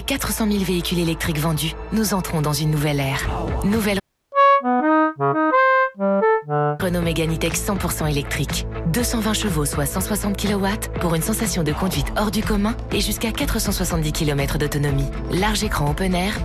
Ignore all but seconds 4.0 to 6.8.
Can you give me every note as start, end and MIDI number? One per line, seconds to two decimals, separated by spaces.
4.35 4.56 73
4.63 4.79 59
4.81 5.06 63
5.19 5.34 49
5.34 5.51 63
5.52 5.85 72
5.97 6.17 55
6.21 6.35 69
6.45 6.71 50